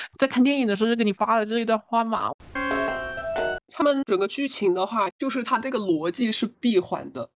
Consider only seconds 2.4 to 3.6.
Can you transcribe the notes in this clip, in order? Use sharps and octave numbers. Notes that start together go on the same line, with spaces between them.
C#4 C5 G5
C#3 F#4 E5
C4 G5
E5
D#3 F#3 F#5